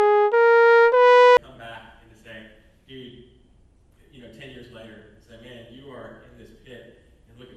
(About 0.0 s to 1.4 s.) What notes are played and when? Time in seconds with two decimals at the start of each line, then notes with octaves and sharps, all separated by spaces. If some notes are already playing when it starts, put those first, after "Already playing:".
Already playing: G#4
0.33 A#4
0.94 B4